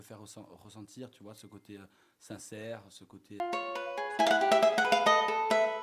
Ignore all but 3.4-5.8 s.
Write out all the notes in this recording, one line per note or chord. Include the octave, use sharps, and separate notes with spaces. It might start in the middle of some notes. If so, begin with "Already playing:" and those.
Already playing: F4
C#5
B4
G#4
E4 G#5
F5
F#5
G4
E5
G#4 E5
F#5
B4
F5
A4 D#5
A4
B4 E5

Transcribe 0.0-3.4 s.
faire ressent- ressentir, tu vois, ce côté euh, sincère, ce côté.